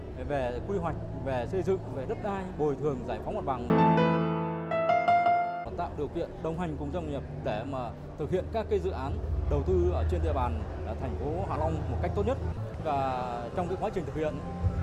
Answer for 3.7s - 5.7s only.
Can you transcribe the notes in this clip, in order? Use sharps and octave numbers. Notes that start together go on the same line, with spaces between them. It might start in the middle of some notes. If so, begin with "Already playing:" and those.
Already playing: F2 E3 A3
A5
B4
E5
F5
F5
F5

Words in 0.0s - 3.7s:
về quy hoạch, về xây dựng, về đất đai, bồi thường, giải phóng mặt bằng